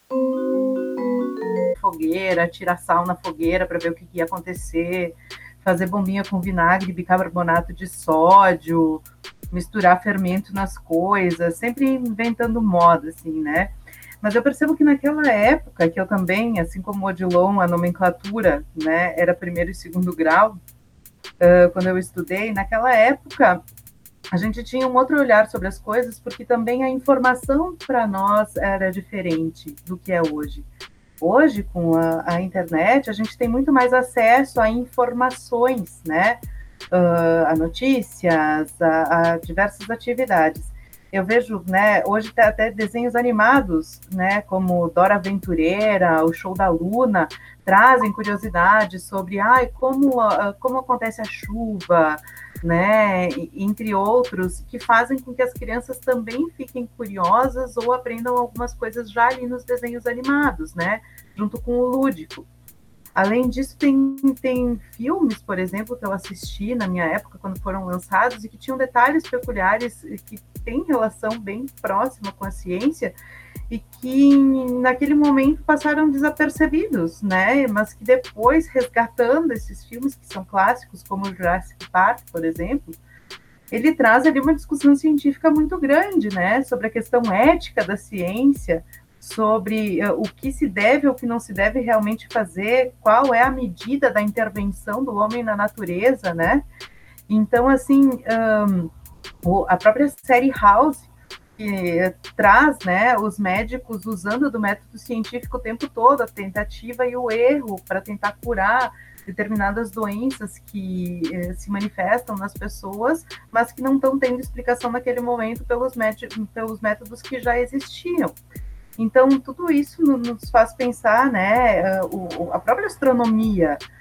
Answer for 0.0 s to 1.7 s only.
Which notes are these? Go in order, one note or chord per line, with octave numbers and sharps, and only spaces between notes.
B3 C4 C5
D#4 F#4
G#3
C4 D#4 F#4
G#3 B3 B4
C#4 F#4
A4
F#3 A#3 A#4
C5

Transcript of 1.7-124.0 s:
fogueira, tirar sal na fogueira para ver o que, que ia acontecer, fazer bombinha com vinagre, bicarbonato de sódio, misturar fermento nas coisas, sempre inventando moda, assim, né? Mas eu percebo que naquela época, que eu também, assim como o Odilon, a nomenclatura né, era primeiro e segundo grau, uh, quando eu estudei, naquela época a gente tinha um outro olhar sobre as coisas, porque também a informação para nós era diferente do que é hoje. Hoje, com a, a, internet, a gente tem muito mais acesso a informações, né? Uh, a notícias, a, a diversas atividades eu vejo, né, hoje tem até desenhos animados, né, como Dora Aventureira, o Show da Luna, trazem curiosidades sobre, ai, como, como acontece a chuva, né, entre outros, que fazem com que as crianças também fiquem curiosas ou aprendam algumas coisas já ali nos desenhos animados, né, junto com o lúdico. Além disso, tem, tem filmes, por exemplo, que eu assisti na minha época, quando foram lançados, e que tinham detalhes peculiares que têm relação bem próxima com a ciência, e que naquele momento passaram desapercebidos, né? Mas que depois, resgatando esses filmes que são clássicos, como Jurassic Park, por exemplo, ele traz ali uma discussão científica muito grande, né? Sobre a questão ética da ciência, sobre uh, o que se deve ou que não se deve realmente fazer, qual é a medida da intervenção do homem na natureza, né? Então, assim, um, a própria série House que traz né, os médicos usando do método científico o tempo todo, a tentativa e o erro para tentar curar determinadas doenças que eh, se manifestam nas pessoas, mas que não estão tendo explicação naquele momento pelos, pelos métodos que já existiam. Então, tudo isso nos faz pensar, né, a própria astronomia.